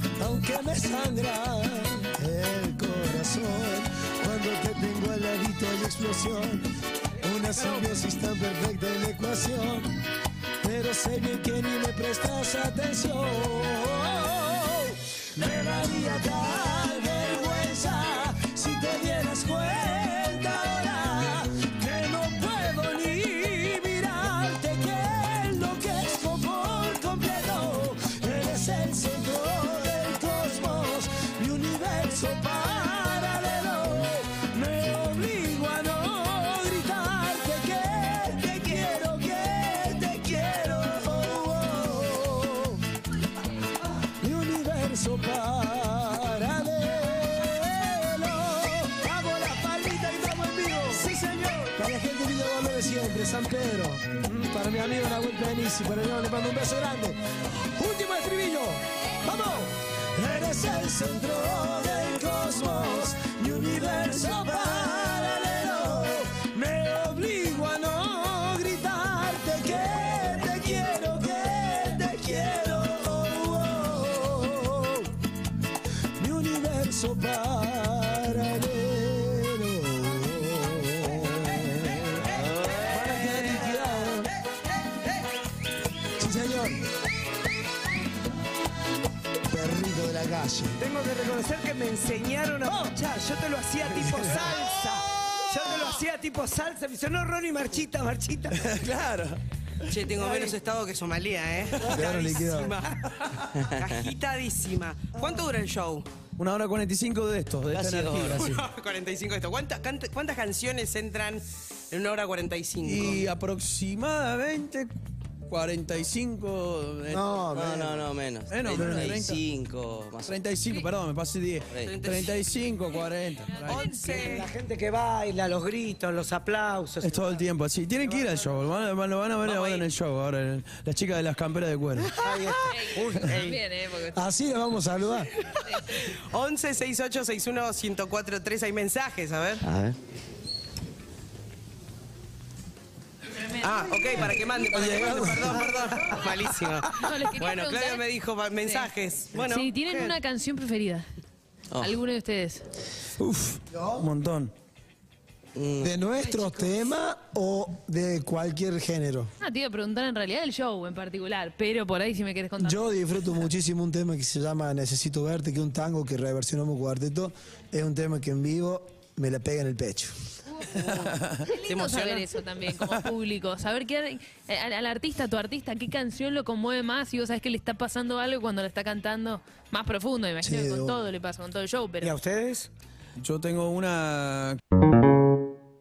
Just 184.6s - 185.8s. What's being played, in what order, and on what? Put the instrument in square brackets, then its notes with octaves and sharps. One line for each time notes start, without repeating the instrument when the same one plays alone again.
[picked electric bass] F#2
D#3
A#2
C#3